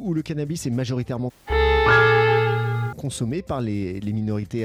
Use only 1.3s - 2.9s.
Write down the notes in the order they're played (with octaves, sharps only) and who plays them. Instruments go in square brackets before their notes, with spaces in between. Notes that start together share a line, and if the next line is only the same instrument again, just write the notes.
[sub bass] C#2 [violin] G#4 [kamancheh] A4
[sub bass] A#2 [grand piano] D6 F6 G#6